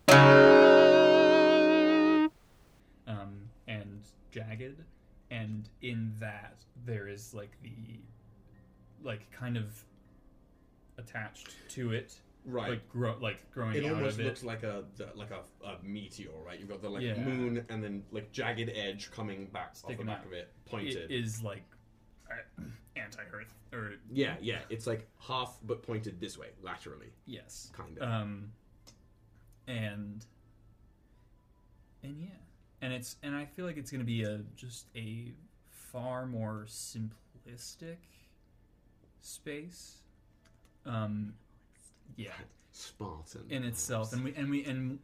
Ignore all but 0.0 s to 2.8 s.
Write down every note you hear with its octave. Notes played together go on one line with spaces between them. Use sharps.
C#3 F#3 D#4